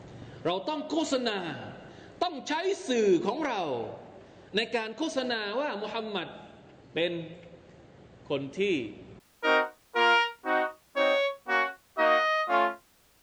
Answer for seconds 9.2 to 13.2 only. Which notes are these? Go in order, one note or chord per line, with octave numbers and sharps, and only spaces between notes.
C4 D#4 F#4 A#4
A#3 F4 A#4
C4 D#4 F#4
C4 D#4 F#4 C#5
A#3 C#4 F#4
A#3 D#4 F#4 D#5
A3 C#4 F4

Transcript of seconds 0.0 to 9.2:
เราต้องโฆษณาต้องใช้สื่อของเราในการโฆษณาว่ามุฮัมมัดเป็นคนที่